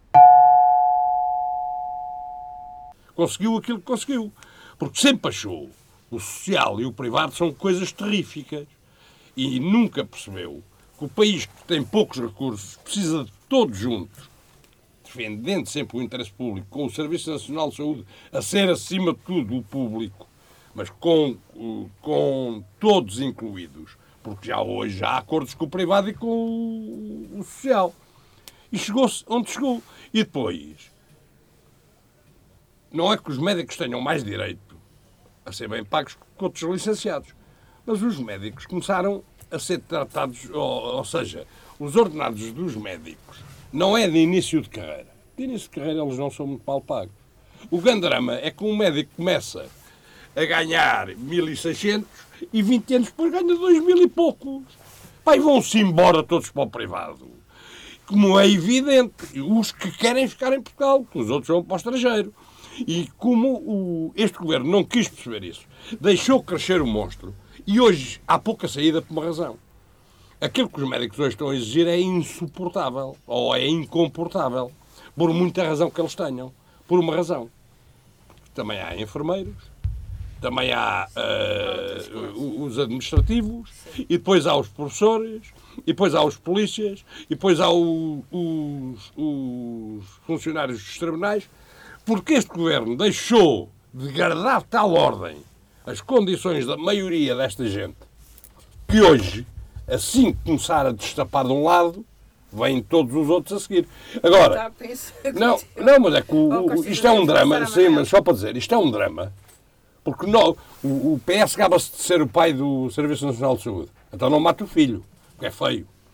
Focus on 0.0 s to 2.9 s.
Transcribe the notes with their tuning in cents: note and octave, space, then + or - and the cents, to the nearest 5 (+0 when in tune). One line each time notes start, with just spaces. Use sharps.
F#5 -35 A5 -40